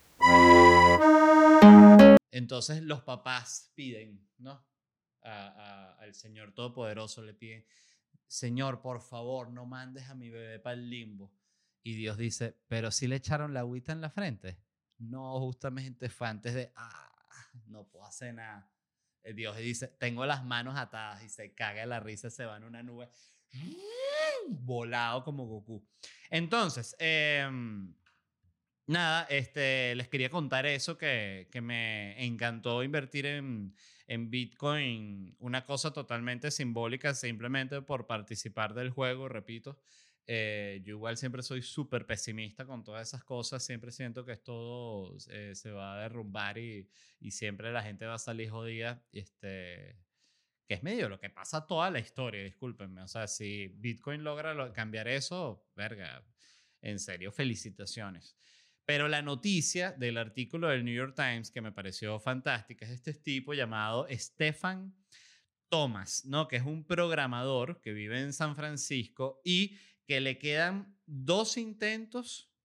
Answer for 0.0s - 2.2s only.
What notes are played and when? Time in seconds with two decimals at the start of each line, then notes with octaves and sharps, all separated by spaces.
0.22 F2 B5
0.99 D#4
1.62 G#3
1.99 C#4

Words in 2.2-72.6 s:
Entonces los papás piden, ¿no? al Señor Todopoderoso le piden, Señor, por favor, no mandes a mi bebé para el limbo. Y Dios dice, pero si le echaron la agüita en la frente. No, justamente fue antes de, ah, no puedo hacer nada. Eh, Dios dice, tengo las manos atadas y se caga la risa, se va en una nube, volado como Goku. Entonces, em, nada, este, les quería contar eso, que, que me encantó invertir en, en, Bitcoin, una cosa totalmente simbólica, simplemente por participar del juego, repito. Eh, yo igual siempre soy súper pesimista con todas esas cosas, siempre siento que eh, se va a derrumbar y, y, siempre la gente va a salir jodida, este, que es medio lo que pasa toda la historia, discúlpenme, o sea, si Bitcoin logra cambiar eso, verga, en serio, felicitaciones. Pero la noticia del artículo del New York Times que me pareció fantástica es este tipo llamado Stefan Thomas, ¿no? Que es un programador que vive en San Francisco y que le quedan dos intentos